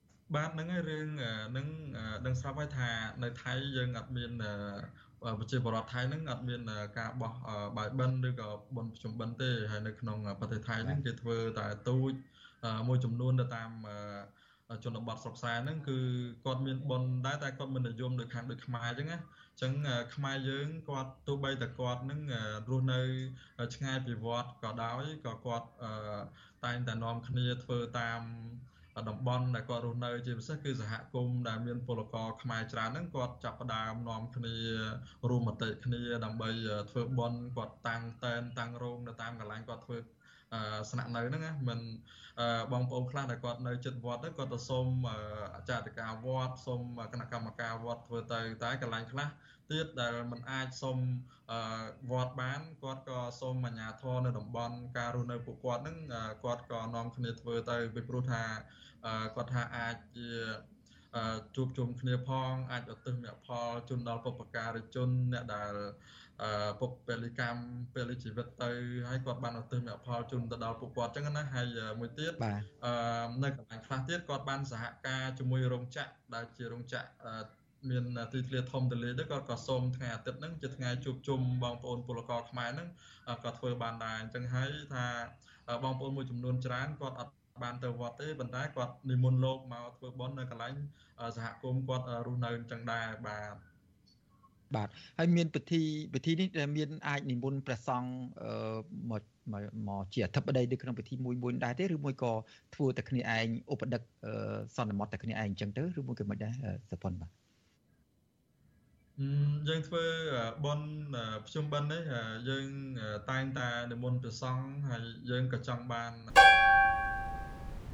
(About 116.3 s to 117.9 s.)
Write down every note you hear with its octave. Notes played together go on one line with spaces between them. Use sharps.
C#5 G5